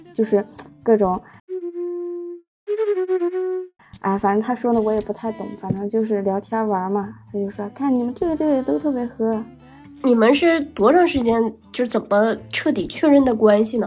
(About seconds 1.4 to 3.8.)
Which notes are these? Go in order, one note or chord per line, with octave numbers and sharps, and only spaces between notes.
F#4
F4
F4
G#4
A4
G#4
F#4
F#4
F4
F#4